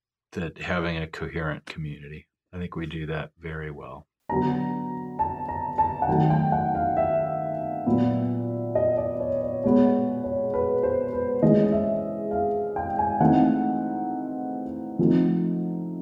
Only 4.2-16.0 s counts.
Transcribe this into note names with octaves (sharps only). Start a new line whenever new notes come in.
D3 F#3 B3 D4 A#5
A5
A#5
A5
F#5
D#3 F#3 A3 G5
G5
F#5
F5
E5
A#2 F#3 B3
D#5
D5
C#5
C#5
B2 G#3 B3 C#5
C#5
B4
C5
B4
E3 G#3 C#4 D#5
E5
F5
G5
G#5
E3 A3 C4 D#4 F#5
F3 A3 C4 D#4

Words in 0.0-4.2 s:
the having a coherent community. I think we do that very well.